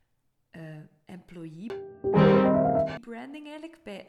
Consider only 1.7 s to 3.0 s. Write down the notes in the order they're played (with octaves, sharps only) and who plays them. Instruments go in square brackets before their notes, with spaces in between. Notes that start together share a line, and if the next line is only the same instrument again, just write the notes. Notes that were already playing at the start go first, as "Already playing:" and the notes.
Already playing: [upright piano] G4
G4
[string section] D#3 G3 C4 [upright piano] G#4
[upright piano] A#4
C5
D#5
E5
F5
E5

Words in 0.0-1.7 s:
uh, employee